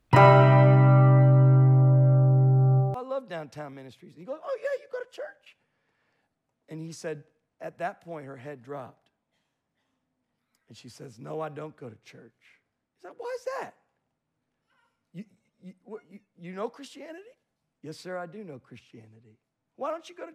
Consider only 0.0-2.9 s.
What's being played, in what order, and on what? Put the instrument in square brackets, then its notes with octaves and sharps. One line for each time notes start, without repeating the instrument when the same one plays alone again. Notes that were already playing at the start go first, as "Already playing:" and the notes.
[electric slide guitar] C3 D#4 E5 [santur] G3 B5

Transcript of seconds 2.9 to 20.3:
I love Downtown Ministries. And he goes, Oh, yeah, you go to church. And he said, At that point, her head dropped. And she says, No, I don't go to church. He said, Why is that? You, you, you know Christianity? Yes, sir, I do know Christianity. Why don't you go to